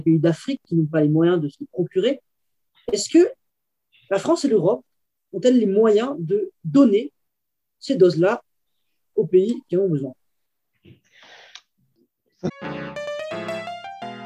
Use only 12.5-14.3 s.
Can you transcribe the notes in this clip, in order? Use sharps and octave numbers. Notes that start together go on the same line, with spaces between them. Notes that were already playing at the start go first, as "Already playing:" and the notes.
Already playing: C#5
D#2 D3 F3 G#3
D5
D5
D#5
A2 F3 G#3 E5
E5
F5
G5
B2 G#3 F5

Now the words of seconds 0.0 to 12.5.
pays d'Afrique qui n'ont pas les moyens de se procurer. Est-ce que la France et l'Europe ont-elles les moyens de donner ces doses-là aux pays qui en ont besoin? Ça